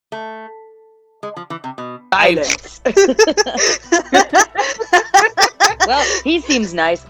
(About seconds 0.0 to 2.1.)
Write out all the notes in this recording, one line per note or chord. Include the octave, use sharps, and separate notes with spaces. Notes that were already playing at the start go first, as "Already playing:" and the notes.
A3
G#3
F3
E3
C3
B2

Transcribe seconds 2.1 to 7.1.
I, Silence. well, he seems nice.